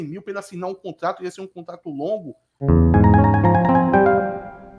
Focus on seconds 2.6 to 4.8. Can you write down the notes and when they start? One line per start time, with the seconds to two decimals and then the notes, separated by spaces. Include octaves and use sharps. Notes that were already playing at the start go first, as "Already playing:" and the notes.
Already playing: C#3
2.69 E2
2.94 G#2 G#5
3.04 A#5
3.14 C#4 G#5
3.24 A#5
3.34 G#5
3.44 F3 A#5
3.55 G#5
3.65 C4 A#5
3.75 G#5
3.94 G3 G5
4.06 F5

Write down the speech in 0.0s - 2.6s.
mil para ele assinar um contrato, ia ser um contrato longo,